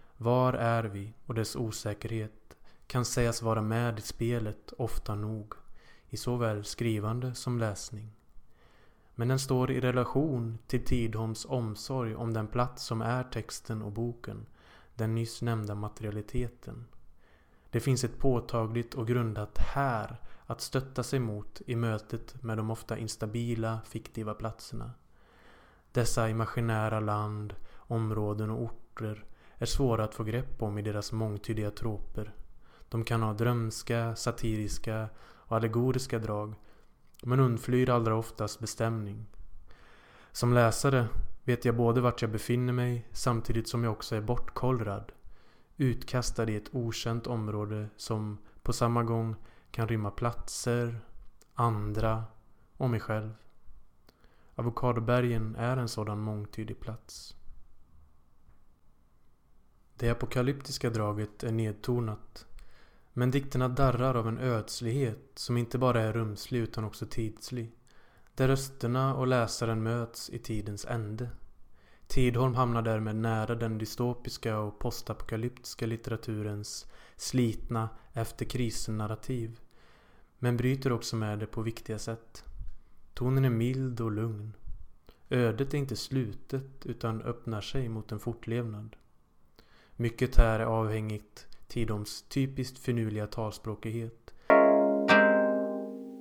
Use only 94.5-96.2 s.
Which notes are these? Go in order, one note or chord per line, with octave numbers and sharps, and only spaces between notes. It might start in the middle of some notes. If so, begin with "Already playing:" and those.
Already playing: G#3 C#4 F4 A#4 E5
G#3 C4 G4 A#4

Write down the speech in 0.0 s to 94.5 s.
Var är vi och dess osäkerhet kan sägas vara med i spelet ofta nog i såväl skrivande som läsning. Men den står i relation till Tidholms omsorg om den plats som är texten och boken, den nyss nämnda materialiteten. Det finns ett påtagligt och grundat här att stötta sig mot i mötet med de ofta instabila, fiktiva platserna. Dessa imaginära land, områden och orter är svåra att få grepp om i deras mångtydiga troper. De kan ha drömska, satiriska och allegoriska drag men undflyr allra oftast bestämning. Som läsare vet jag både vart jag befinner mig samtidigt som jag också är bortkollrad. Utkastad i ett okänt område som på samma gång kan rymma platser, andra och mig själv. Avokadobergen är en sådan mångtydig plats. Det apokalyptiska draget är nedtonat. Men dikterna darrar av en ödslighet som inte bara är rumslig utan också tidslig. Där rösterna och läsaren möts i tidens ände. Tidholm hamnar därmed nära den dystopiska och postapokalyptiska litteraturens slitna efter krisen-narrativ. Men bryter också med det på viktiga sätt. Tonen är mild och lugn. Ödet är inte slutet utan öppnar sig mot en fortlevnad. Mycket här är avhängigt Tidoms typiskt finurliga talspråkighet